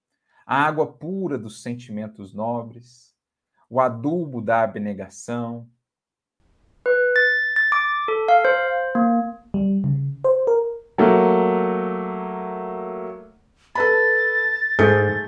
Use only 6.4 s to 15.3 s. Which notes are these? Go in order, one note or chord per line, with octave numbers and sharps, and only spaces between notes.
B4
A6
A6
D6
A4
F5
C5
A#3
G3
C#3
C5
A#4
F#3 A3 A#3
A4 B4 B5 A6
G#2 G#3 A3 A4 G6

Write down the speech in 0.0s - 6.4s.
a água pura dos sentimentos nobres, o adubo da abnegação,